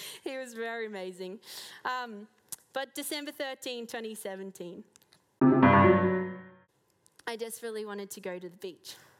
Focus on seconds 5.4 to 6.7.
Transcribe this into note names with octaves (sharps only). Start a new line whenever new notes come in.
C3
C3
G2
G2
F#3